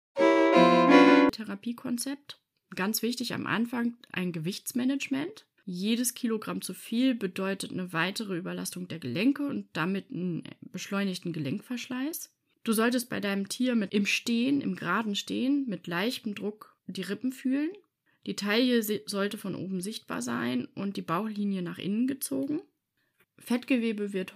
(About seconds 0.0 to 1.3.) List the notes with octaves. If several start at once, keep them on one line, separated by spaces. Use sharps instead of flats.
E4 G4 A#4 C#5
F3 B3 E4 F4 C5
C#4 D4 F4 F#4 B4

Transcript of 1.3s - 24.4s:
Therapiekonzept? Ganz wichtig am Anfang ein Gewichtsmanagement. Jedes Kilogramm zu viel bedeutet eine weitere Überlastung der Gelenke und damit einen beschleunigten Gelenkverschleiß. Du solltest bei deinem Tier mit im Stehen, im geraden Stehen, mit leichtem Druck die Rippen fühlen. Die Taille sollte von oben sichtbar sein und die Bauchlinie nach innen gezogen. Fettgewebe wird